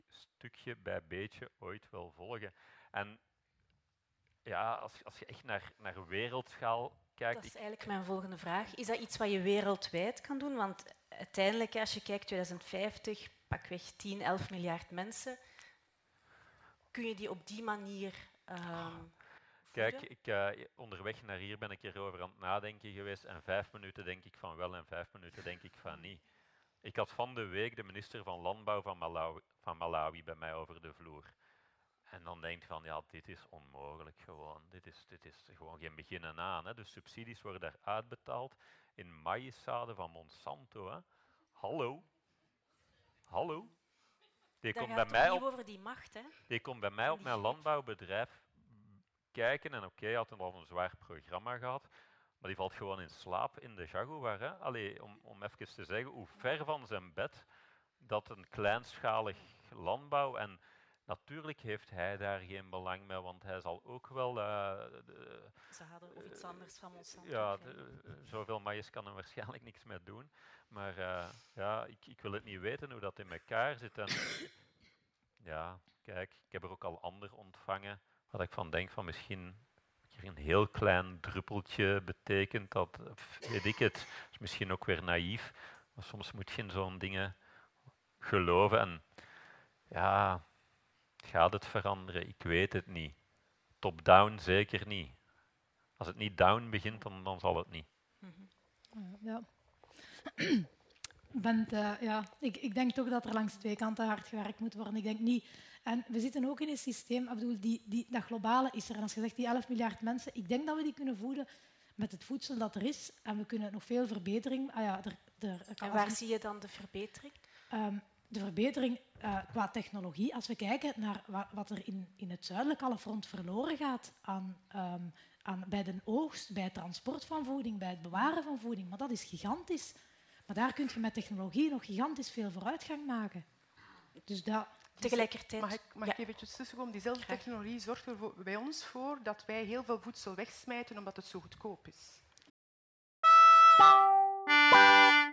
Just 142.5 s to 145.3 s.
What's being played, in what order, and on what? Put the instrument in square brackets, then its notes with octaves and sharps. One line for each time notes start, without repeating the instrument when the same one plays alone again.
[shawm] E5
[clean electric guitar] G4
[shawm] D4
[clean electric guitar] G4 B4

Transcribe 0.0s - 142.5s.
stukje bij beetje ooit wel volgen. En ja, als, als je echt naar, naar wereldschaal kijkt... Dat is eigenlijk mijn volgende vraag. Is dat iets wat je wereldwijd kan doen? Want uiteindelijk, als je kijkt 2050, pakweg 10, 11 miljard mensen, kun je die op die manier um, Kijk, ik, uh, onderweg naar hier ben ik erover aan het nadenken geweest en vijf minuten denk ik van wel en vijf minuten denk ik van niet. Ik had van de week de minister van Landbouw van Malawi, van Malawi bij mij over de vloer. En dan denk je van, ja, dit is onmogelijk gewoon. Dit is, dit is gewoon geen beginnen aan. Hè. De subsidies worden daar uitbetaald in maïszaden van Monsanto. Hè. Hallo? Hallo? Die komt bij mij op, over die macht, hè? Die komt bij mij op mijn landbouwbedrijf kijken. En oké, hij had al een zwaar programma gehad. Maar die valt gewoon in slaap in de Jaguar. Hè? Allee, om, om even te zeggen hoe ver van zijn bed dat een kleinschalig landbouw. En natuurlijk heeft hij daar geen belang mee, want hij zal ook wel. Uh, de, Ze hadden of iets anders van ons. Ja, de, zoveel maïs kan er waarschijnlijk niks mee doen. Maar uh, ja, ik, ik, wil het niet weten hoe dat in elkaar zit. En, ja, kijk, ik heb er ook al ander ontvangen. Wat ik van denk van misschien een heel klein druppeltje betekent, dat weet ik het, is misschien ook weer naïef. Maar soms moet je in zo'n dingen geloven. En ja, gaat het veranderen? Ik weet het niet. Top-down zeker niet. Als het niet down begint, dan, dan zal het niet. Ja. bent, uh, ja, ik, ik, denk toch dat er langs twee kanten hard gewerkt moet worden. Ik denk niet. En we zitten ook in een systeem, ik bedoel, die, die, dat globale is er. En als je zegt die 11 miljard mensen, ik denk dat we die kunnen voeden met het voedsel dat er is. En we kunnen nog veel verbetering. Ah ja, er, er, en waar zie je dan de verbetering? Um, de verbetering uh, qua technologie, als we kijken naar wat er in, in het zuidelijke front verloren gaat aan, um, aan, bij de oogst, bij het transport van voeding, bij het bewaren van voeding, maar dat is gigantisch. Maar daar kun je met technologie nog gigantisch veel vooruitgang maken. Dus dat, Tegelijkertijd... Mag ik, mag ik eventjes tussenkomen? Diezelfde technologie zorgt er bij ons voor dat wij heel veel voedsel wegsmijten omdat het zo goedkoop is.